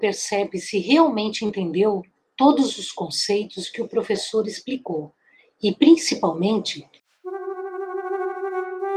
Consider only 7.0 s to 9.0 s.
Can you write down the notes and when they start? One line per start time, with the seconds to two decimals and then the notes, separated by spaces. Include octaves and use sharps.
7.25 F#4
7.32 G4
7.40 F#4
7.48 G4
7.55 F#4
7.63 G4
7.71 F#4
7.79 G4
7.87 F#4
7.95 G4
8.04 F#4
8.11 G4
8.19 F#4
8.27 G4
8.34 F#4
8.42 G4
8.51 F#4
8.80 G4